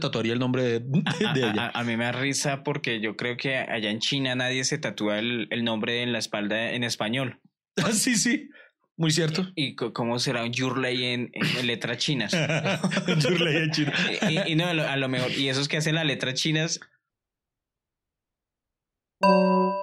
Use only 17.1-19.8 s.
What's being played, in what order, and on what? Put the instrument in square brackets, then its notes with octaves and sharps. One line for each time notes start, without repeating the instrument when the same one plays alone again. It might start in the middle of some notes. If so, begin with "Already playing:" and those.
[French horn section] F#3 [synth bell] D5 B5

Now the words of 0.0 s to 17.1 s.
tatuaría el nombre de, ella. a- a mí me da risa porque yo creo que allá en China nadie se tatúa el, el nombre en la espalda en español. Ah, sí, sí. Muy cierto. ¿Y co- cómo será un Yurley en, en letras chinas? En chino. y, y no, a lo mejor, y esos que hacen las letras chinas